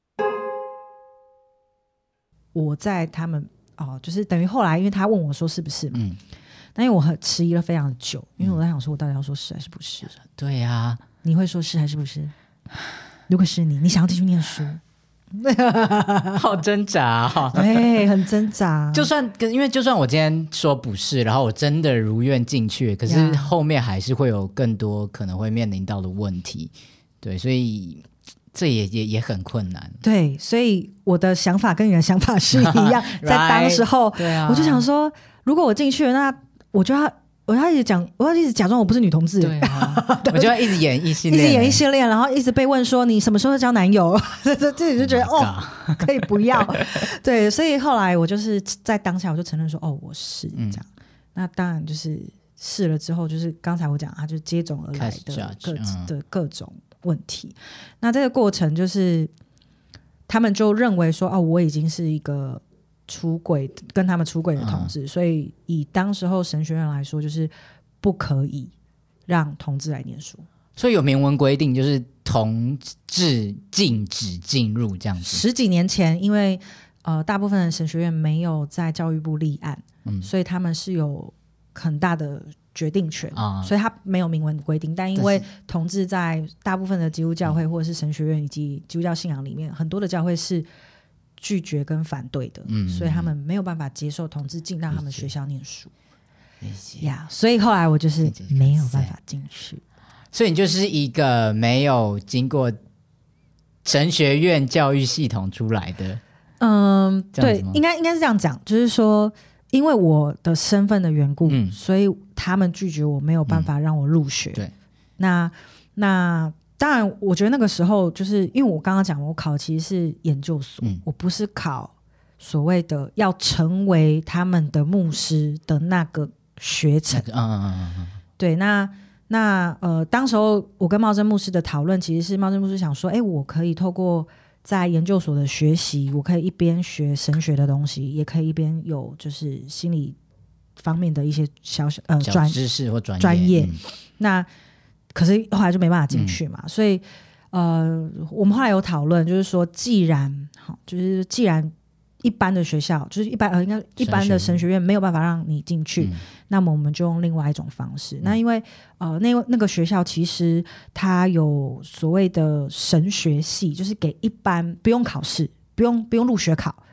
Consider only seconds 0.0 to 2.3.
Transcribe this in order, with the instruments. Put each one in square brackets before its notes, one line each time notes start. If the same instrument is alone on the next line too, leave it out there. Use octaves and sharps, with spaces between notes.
[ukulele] G#4 C5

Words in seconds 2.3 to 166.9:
我在他们哦，就是等于后来因为他问我说是不是，嗯。但因为我很迟疑了非常久，因为我在想说，我到底要说是还是不是？对呀，你会说是还是不是？如果是你，你想要继续念书，好挣扎哈，对，很挣扎。就算跟因为就算我今天说不是，然后我真的如愿进去，可是后面还是会有更多可能会面临到的问题。对，所以这也也也很困难。对，所以我的想法跟你的想法是一样， 在当时候，对啊，我就想说，如果我进去了，那我就要，我要一直讲，我要一直假装我不是女同志，对我就要一直演异性恋，一直演异性恋，然后一直被问说你什么时候交男友， 这这自己就觉得哦，可以不要，对，所以后来我就是在当下我就承认说哦我是。这样，那当然就是试了之后，就是刚才我讲，他就接踵而来的各的各种问题，那这个过程就是他们就认为说哦我已经是一个。出轨跟他们出轨的同志，所以以当时候神学院来说，就是不可以让同志来念书，所以有明文规定，就是同志禁止进入这样子。十几年前，因为呃大部分的神学院没有在教育部立案，嗯，所以他们是有很大的决定权啊，所以他没有明文规定。但因为同志在大部分的基督教会或者是神学院以及基督教信仰里面，很多的教会是。拒绝跟反对的，所以他们没有办法接受同志进到他们学校念书。呀，所以后来我就是没有办法进去。所以你就是一个没有经过神学院教育系统出来的。嗯，对，应该应该是这样讲，就是说，因为我的身份的缘故，所以他们拒绝我，没有办法让我入学。对，那那。当然，我觉得那个时候就是因为我刚刚讲，我考其实是研究所，我不是考所谓的要成为他们的牧师的那个学程。嗯嗯嗯嗯。对，那那呃，当时候我跟茂贞牧师的讨论，其实是茂贞牧师想说，哎，我可以透过在研究所的学习，我可以一边学神学的东西，也可以一边有就是心理方面的一些小小呃专知识或专专业。那可是后来就没办法进去嘛，所以呃，我们后来有讨论，就是说，既然好，就是既然一般的学校，就是一般呃，应该一般的神学院。没有办法让你进去，那么我们就用另外一种方式。那因为呃，那那个学校其实它有所谓的神学系，就是给一般不用考试、不用不用入学考，